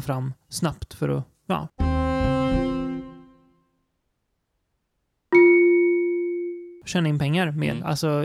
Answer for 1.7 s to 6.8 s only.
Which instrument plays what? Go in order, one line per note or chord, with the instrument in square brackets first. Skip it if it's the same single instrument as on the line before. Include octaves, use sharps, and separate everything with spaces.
[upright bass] D#2 [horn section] C4
[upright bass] D#2 C#3
E3 F4
[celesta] F4 C#7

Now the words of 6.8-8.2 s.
tjäna in pengar mer. Mm. Alltså